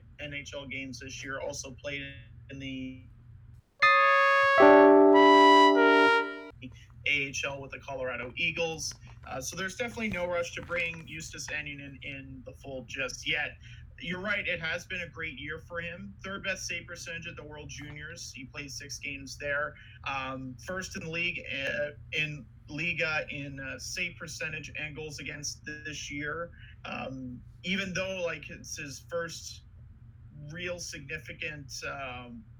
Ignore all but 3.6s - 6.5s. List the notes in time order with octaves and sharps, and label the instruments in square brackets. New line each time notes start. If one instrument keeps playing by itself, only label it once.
[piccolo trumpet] C#5 [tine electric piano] D#6 A6 C7
[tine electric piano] D4 G4 E5
[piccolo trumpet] B5
A#4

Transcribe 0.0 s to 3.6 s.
NHL games this year, also played in the